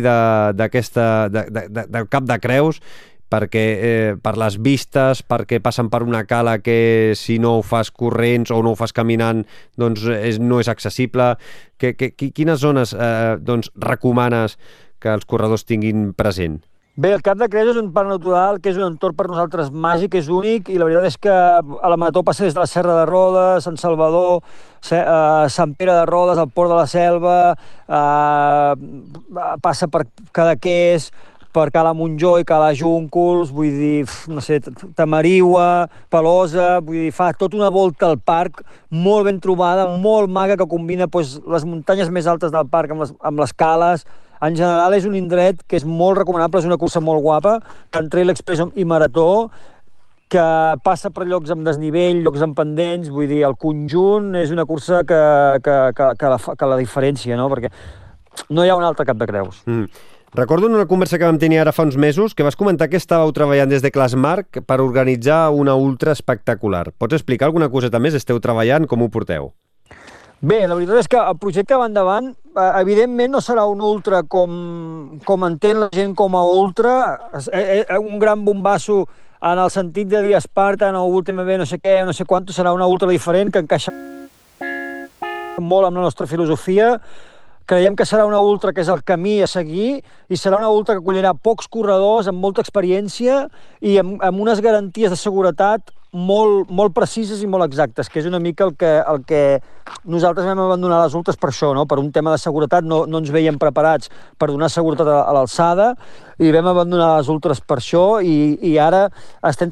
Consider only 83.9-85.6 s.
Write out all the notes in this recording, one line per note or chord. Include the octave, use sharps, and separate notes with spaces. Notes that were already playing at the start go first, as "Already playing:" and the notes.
Already playing: C#4 F4
C#4 F4
F4 G#4